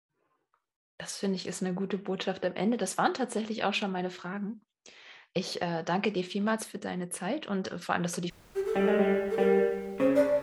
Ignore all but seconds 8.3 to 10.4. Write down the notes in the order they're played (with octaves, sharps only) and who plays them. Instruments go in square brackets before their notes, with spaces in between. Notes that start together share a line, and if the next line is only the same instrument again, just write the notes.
[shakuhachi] G4
A4
[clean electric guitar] G3
G#3
G3
[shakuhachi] A4
[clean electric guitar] G3 [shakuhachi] A#4
[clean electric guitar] C#3 [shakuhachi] C5
[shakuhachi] D5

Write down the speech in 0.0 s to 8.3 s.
Das finde ich ist eine gute Botschaft am Ende. Das waren tatsächlich auch schon meine Fragen. Ich äh, danke dir vielmals für deine Zeit und äh, vor allem, dass du die